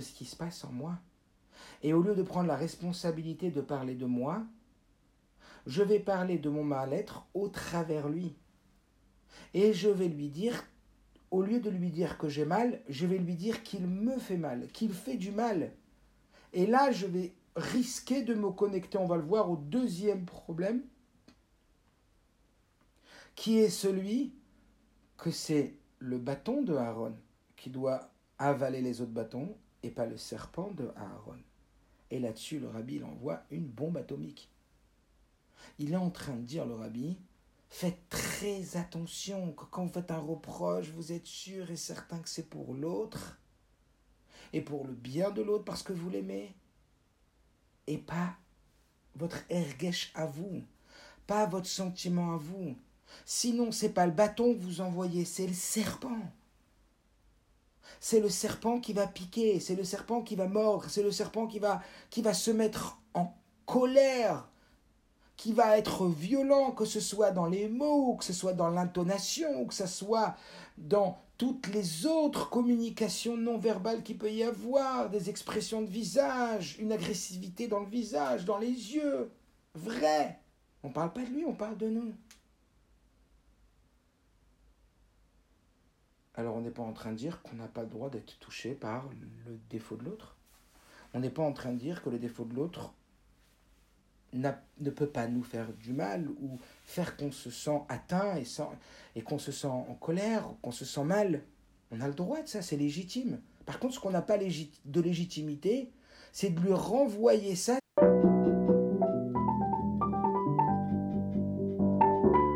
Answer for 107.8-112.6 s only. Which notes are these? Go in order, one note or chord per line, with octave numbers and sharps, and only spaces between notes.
D5
B1 B4
B1
B1
B1 B4
G3
E5
B2
E1 B5
A5
G3 G5
A5
E1
G3 D6
G5
G3 A5
B5
D3
A5
G1 G5
G1
G1
G1
G3
G1
G3 A5
D2
B5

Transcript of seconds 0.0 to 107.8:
ce qui se passe en moi. Et au lieu de prendre la responsabilité de parler de moi, je vais parler de mon mal-être au travers lui. Et je vais lui dire, au lieu de lui dire que j'ai mal, je vais lui dire qu'il me fait mal, qu'il fait du mal. Et là, je vais risquer de me connecter, on va le voir, au deuxième problème, qui est celui que c'est le bâton de Aaron qui doit avaler les autres bâtons et pas le serpent de Aaron. Et là-dessus, le rabbi il envoie une bombe atomique. Il est en train de dire, le rabbi, faites très attention que quand vous faites un reproche, vous êtes sûr et certain que c'est pour l'autre et pour le bien de l'autre parce que vous l'aimez et pas votre ergesh à vous, pas votre sentiment à vous. Sinon, c'est pas le bâton que vous envoyez, c'est le serpent. C'est le serpent qui va piquer, c'est le serpent qui va mordre, c'est le serpent qui va, qui va se mettre en colère, qui va être violent, que ce soit dans les mots, que ce soit dans l'intonation, que ce soit dans toutes les autres communications non verbales qu'il peut y avoir, des expressions de visage, une agressivité dans le visage, dans les yeux. Vrai. On ne parle pas de lui, on parle de nous. alors on n'est pas en train de dire qu'on n'a pas le droit d'être touché par le défaut de l'autre. On n'est pas en train de dire que le défaut de l'autre ne peut pas nous faire du mal ou faire qu'on se sent atteint et, qu'on se sent en colère, qu'on se sent mal. On a le droit de ça, c'est légitime. Par contre, ce qu'on n'a pas de légitimité, c'est de lui renvoyer ça